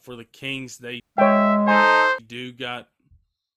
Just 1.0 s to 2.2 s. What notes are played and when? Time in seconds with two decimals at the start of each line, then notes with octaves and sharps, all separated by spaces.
1.18 G#3 C#5 E5 G5
1.68 D#4 A4 C5 G#5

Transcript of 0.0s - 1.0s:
for the Kings, they